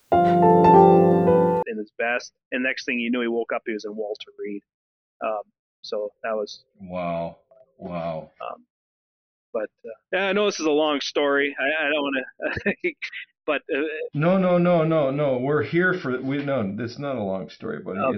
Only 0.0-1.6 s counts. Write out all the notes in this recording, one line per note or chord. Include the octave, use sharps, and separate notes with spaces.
G1 G2 F3 F4 F5
A4 A5
A5
G4 G5
B4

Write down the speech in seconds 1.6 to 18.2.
in his vest. And next thing you knew, he woke up. He was in Walter Reed. Um, so that was Wow. Wow. but uh, yeah, I know this is a long story. I, I don't want to, but uh, No, no, no, no, no. We're here for we. No, it's not a long story, but Okay.